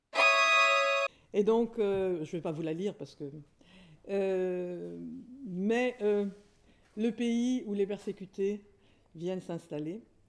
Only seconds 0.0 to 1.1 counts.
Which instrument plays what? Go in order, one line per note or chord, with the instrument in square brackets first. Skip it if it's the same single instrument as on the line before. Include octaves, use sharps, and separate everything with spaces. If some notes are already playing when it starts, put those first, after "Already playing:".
[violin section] C#5 E5 D#6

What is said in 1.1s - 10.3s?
Et donc, euh, je ne vais pas vous la lire parce que. mais le pays où les persécutés viennent s'installer.